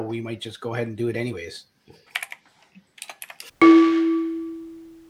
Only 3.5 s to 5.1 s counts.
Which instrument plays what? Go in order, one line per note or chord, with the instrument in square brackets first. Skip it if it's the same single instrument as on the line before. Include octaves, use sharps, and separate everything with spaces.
[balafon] E4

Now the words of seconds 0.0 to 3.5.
We might just go ahead and do it anyways.